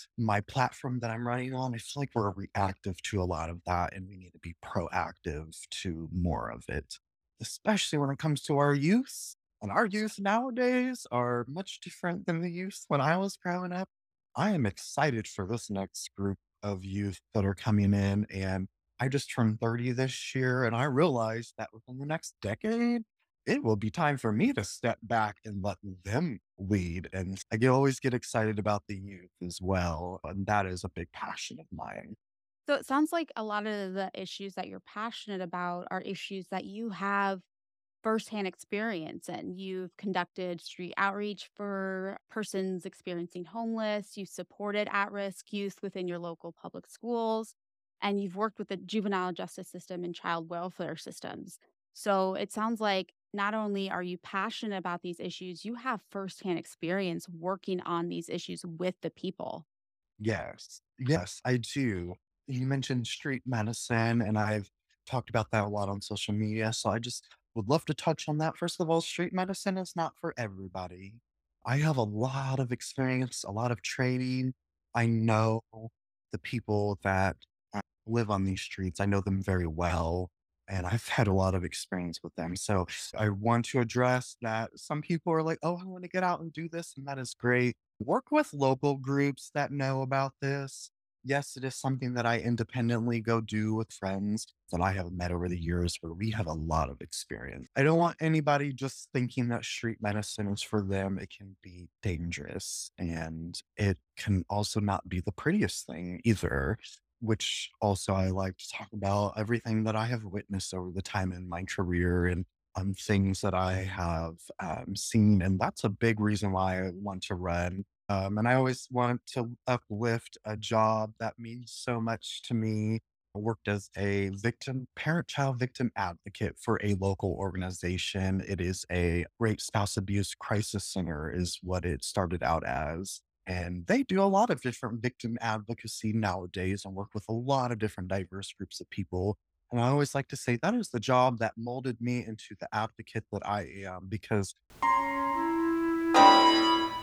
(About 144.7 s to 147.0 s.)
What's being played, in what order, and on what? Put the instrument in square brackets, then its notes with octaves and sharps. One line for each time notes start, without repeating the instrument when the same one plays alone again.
[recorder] C#4 [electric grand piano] A#5 C6
[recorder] E4
[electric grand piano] A2 D#5 D#6 [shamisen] F#3 C4 D4 [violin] B5